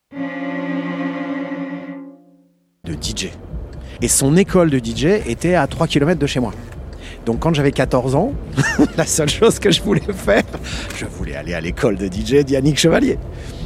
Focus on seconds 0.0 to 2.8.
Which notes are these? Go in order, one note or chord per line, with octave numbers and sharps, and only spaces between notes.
F3 C#4 D4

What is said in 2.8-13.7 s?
de DJ. Et son école de DJ était à 3 km de chez moi. Donc quand j'avais 14 ans, la seule chose que je voulais faire, je voulais aller à l'école de DJ d'Yannick Chevalier.